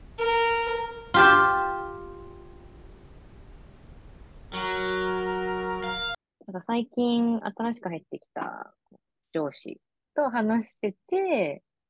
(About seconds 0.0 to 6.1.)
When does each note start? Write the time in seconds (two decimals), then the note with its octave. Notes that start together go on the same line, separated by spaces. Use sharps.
0.18 A#4
1.14 F4 G4 A5
4.53 F#3 A#4
5.84 F5